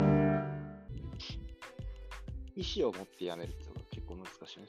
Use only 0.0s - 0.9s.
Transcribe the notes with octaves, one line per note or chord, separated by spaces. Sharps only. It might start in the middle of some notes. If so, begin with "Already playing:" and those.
Already playing: D2 D3 G3 A#3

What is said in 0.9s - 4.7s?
意思を持ってやめるってのが結構難しいね。